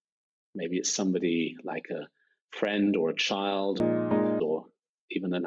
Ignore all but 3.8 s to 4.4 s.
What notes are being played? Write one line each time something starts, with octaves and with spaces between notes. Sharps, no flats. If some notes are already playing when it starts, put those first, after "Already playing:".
Already playing: A#2 F3 G#3 D#4
A#2 G#3 D#4